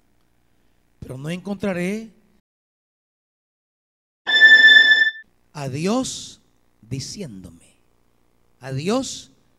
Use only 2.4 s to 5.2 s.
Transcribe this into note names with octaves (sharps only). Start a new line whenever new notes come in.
A6